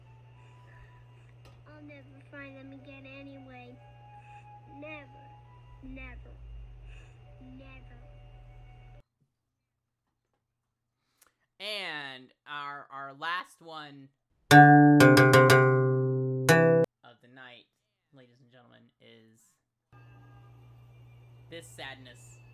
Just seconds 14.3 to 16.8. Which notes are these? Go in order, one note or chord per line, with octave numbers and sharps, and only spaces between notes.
D3
C3
C3
C3
C3
E3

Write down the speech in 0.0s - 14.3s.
I'll never find them again anyway. Never. Never. Never. And our our last one